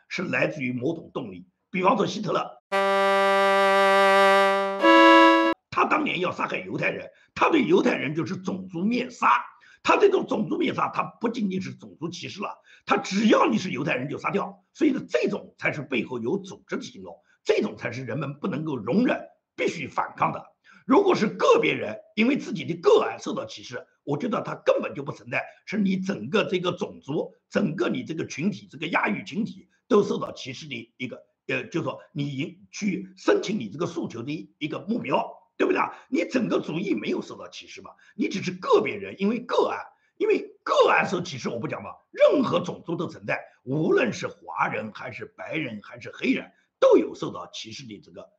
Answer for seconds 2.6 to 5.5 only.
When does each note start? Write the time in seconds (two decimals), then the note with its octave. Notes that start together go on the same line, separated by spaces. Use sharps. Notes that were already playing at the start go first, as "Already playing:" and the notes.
2.73 G3
4.81 E4 C#5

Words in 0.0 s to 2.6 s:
是来自于某种动力。比方说希特勒，